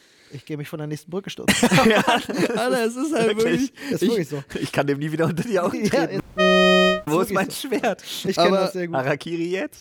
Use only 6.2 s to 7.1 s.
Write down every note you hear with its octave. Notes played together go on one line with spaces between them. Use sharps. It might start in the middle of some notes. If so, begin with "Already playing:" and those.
F#3 D#5